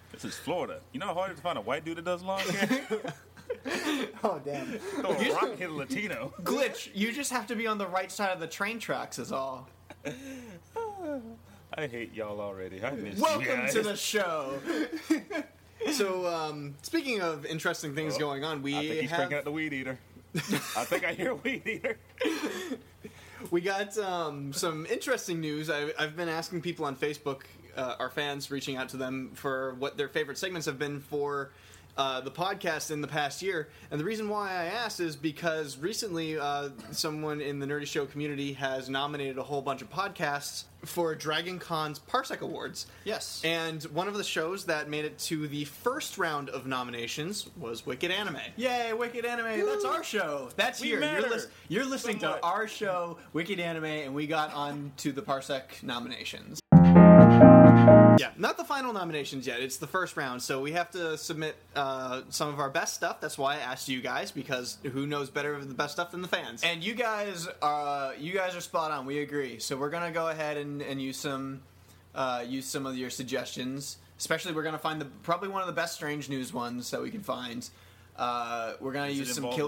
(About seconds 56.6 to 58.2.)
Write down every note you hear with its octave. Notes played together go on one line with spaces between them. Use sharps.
F2
F3 G#3 D#4
A#2
F3 C4 D#4
A#2
G#3 D#4